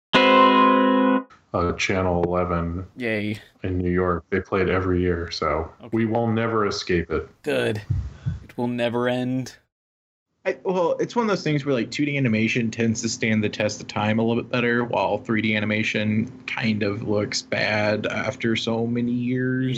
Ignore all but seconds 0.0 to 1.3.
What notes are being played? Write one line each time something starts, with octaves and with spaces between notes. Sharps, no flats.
G#3 C4 F#4 B4 C5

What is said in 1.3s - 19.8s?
uh, channel 11 Yay. in New York. They play it every year, so Okay. we will never escape it. Good. It will never end. I, well, it's one of those things where like 2D animation tends to stand the test of time a little bit better, while 3D animation kind of looks bad after so many years.